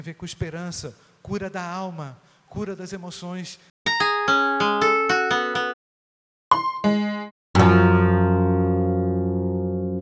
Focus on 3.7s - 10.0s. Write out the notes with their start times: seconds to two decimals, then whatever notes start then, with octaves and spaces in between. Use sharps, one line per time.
3.86 A#5
4.00 G#4
4.28 C#4
4.60 G#3
4.81 A4
5.09 F#4
5.31 B3
5.55 B3
6.51 C6
6.84 G#3
7.55 F#2 F3